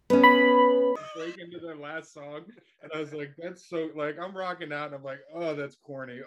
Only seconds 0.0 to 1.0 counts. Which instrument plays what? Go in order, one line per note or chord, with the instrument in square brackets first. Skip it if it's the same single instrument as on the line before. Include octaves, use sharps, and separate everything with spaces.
[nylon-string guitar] B3 C#4
[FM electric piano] B5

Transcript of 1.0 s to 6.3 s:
break into their last song. And I was like, that's so like I'm rocking out and I'm like, oh, that's corny.